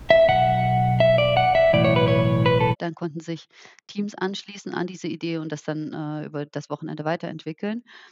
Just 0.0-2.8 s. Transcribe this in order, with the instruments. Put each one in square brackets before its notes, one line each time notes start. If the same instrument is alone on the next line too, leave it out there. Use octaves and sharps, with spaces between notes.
[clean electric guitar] E5
B1 B2 F#5
E5
D5
F#5
E5
B1 A2 E3 D5
C#5
B4
C#5
B4
A4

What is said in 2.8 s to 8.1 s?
Dann konnten sich Teams anschließen an diese Idee und das dann äh, über das Wochenende weiterentwickeln.